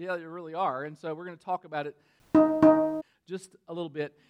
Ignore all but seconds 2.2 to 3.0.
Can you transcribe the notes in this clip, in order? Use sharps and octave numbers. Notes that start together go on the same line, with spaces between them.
D#4
D#4